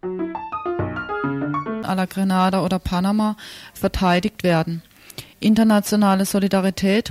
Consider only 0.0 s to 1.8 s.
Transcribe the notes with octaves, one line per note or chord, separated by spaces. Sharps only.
F#3
E4
A5
D#6
F4
B1
F6
G#4
C#3
D3
C#6
A3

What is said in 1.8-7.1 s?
à la Grenada oder Panama verteidigt werden. Internationale Solidarität